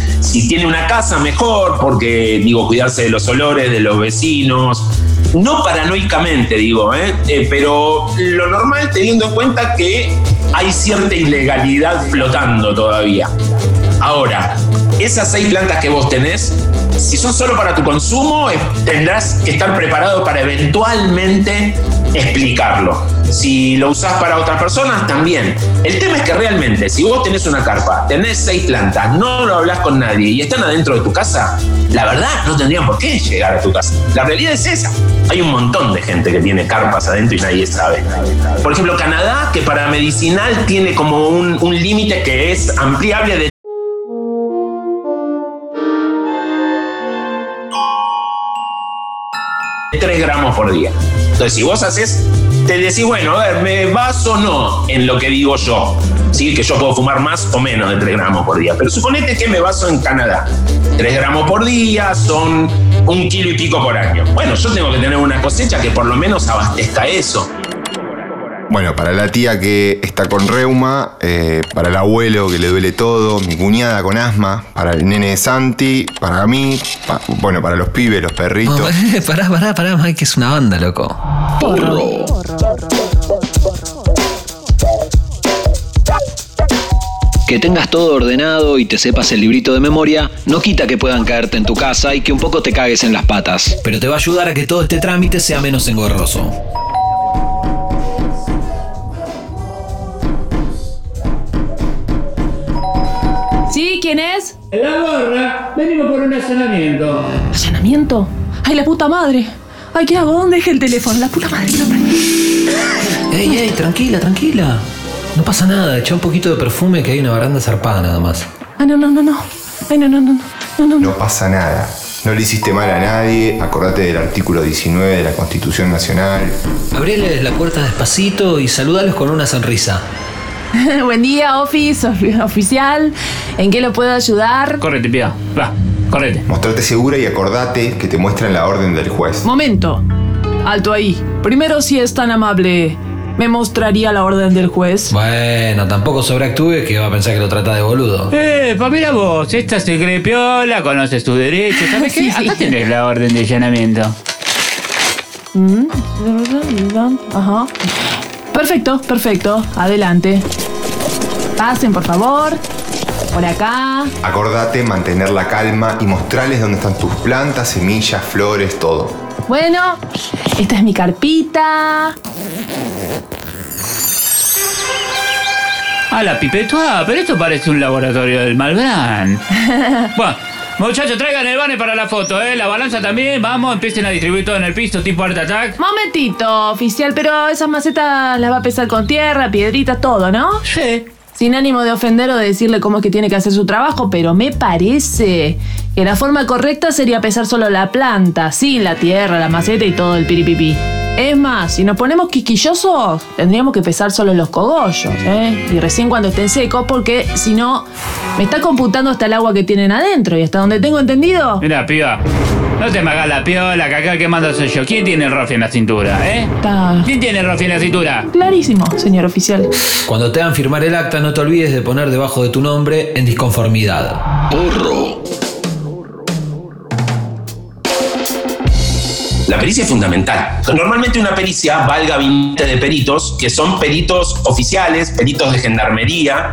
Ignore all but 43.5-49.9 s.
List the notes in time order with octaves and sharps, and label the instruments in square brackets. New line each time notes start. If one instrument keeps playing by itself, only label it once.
[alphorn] G#4
A#3
F4
D4
[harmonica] G3 A3 A#4 [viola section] D#4
[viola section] D#4 C5 [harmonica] F#4 A5
[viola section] A#3 C5
[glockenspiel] G#5 A#5 C6 C#6 F#7
F7
A5 E6 F6 A6
A5 D#7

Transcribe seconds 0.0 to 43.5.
si tiene una casa, mejor, porque, digo, cuidarse de los olores, de los vecinos. No paranoicamente, digo, ¿eh? Eh, pero lo normal teniendo en cuenta que hay cierta ilegalidad flotando todavía. Ahora, esas seis plantas que vos tenés, si son solo para tu consumo, tendrás que estar preparado para eventualmente explicarlo. Si lo usás para otras personas, también. El tema es que realmente, si vos tenés una carpa, tenés seis plantas, no lo hablas con nadie y están adentro de tu casa, la verdad no tendrían por qué llegar a tu casa. La realidad es esa. Hay un montón de gente que tiene carpas adentro y nadie sabe. Por ejemplo, Canadá, que para medicinal tiene como un, un límite que es ampliable de